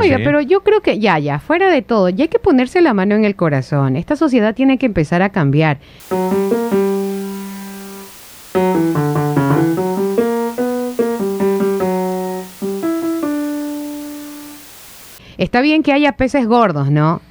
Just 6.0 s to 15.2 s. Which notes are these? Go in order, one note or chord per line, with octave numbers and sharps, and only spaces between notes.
F#3
G3
A#3
G3
F#3
E3
D3
D3
C#3
D3
E3
F#3
G3
A#3
B3
A#3
G3
G3
G3
F#3
G3
E4
E4
D4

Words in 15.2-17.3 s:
Está bien que haya peces gordos, ¿no?